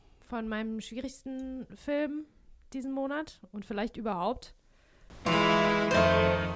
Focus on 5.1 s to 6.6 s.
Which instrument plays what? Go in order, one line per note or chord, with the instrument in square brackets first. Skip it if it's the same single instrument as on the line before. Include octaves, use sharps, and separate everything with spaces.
[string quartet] E3 G#3 E4 [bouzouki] F4
[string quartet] F2 D#3 [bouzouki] A3 C5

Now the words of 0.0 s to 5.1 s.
von meinem schwierigsten Film diesen Monat und vielleicht überhaupt.